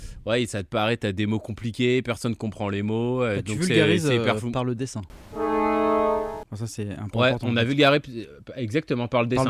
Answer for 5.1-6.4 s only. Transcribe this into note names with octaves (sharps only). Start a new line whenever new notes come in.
A3 D#4 G#4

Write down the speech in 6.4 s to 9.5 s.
Enfin, ça, c'est un point Ouais, important. on a vulgarisé euh, exactement par le Par dessin.